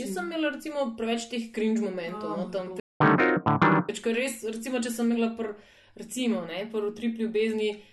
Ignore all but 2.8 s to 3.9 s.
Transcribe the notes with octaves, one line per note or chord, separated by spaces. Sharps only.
D3 D#3 G3 A3 C#4 D#4
C4 D#4 F4 F#4 A#4 C#5
A2 D3
D#3 E3 F#3 G3 D4